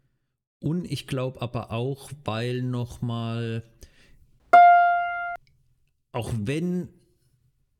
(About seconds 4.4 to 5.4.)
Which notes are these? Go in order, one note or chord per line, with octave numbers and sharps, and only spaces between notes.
F5